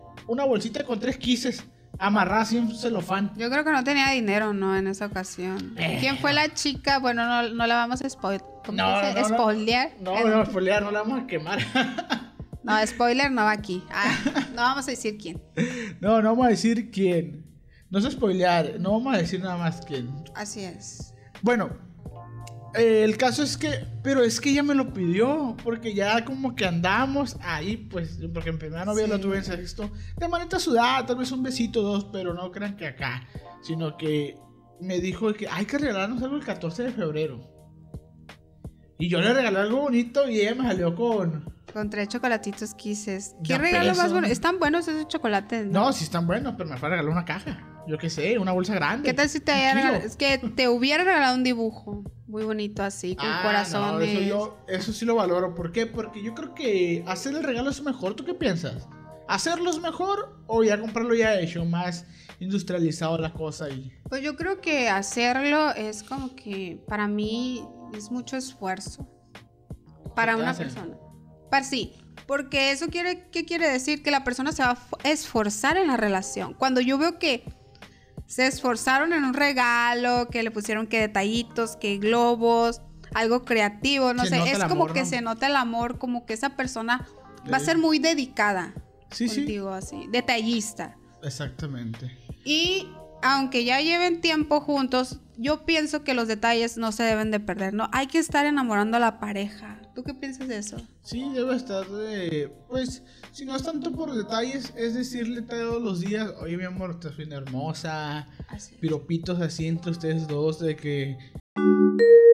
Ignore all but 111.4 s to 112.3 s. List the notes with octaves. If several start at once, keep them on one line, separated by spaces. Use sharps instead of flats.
G#3 D4 F#4
A#4